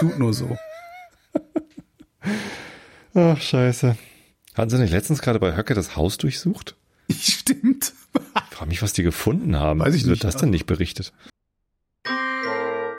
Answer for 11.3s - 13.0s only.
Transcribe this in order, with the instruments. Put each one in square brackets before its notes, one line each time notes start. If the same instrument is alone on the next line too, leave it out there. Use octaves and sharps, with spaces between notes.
[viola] C4 [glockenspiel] D6 G6 A#6
[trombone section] A2 A#4 [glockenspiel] B6